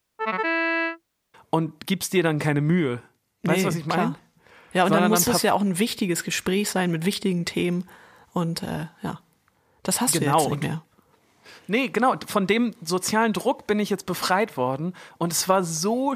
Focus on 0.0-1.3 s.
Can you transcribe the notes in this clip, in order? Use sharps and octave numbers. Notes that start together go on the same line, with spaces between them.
A4
A3
F#3
A4
E4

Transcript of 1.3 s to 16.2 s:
und gibst dir dann keine Mühe. Weißt Nee, du, was ich meine? Ja, und Sondern dann muss dann das ja auch ein wichtiges Gespräch sein mit wichtigen Themen. Und äh, ja, das hast Genau, du jetzt und- nicht mehr. Nee, genau, von dem sozialen Druck bin ich jetzt befreit worden und es war so